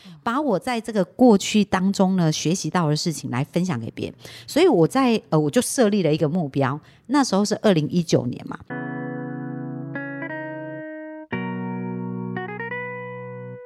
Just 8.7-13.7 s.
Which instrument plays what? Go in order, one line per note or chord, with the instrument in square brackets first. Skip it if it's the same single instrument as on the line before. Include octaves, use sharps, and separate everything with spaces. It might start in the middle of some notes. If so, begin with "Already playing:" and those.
Already playing: [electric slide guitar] C#3 E3 B3
C#4
E4
D#4
B2 F#3 A#4
F#4
G#4
A#4
B4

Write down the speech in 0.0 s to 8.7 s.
把我在这个过去当中呢学习到的事情来分享给别人。’所以我在呃，我就设立了一个目标。那时候是二零一九年嘛。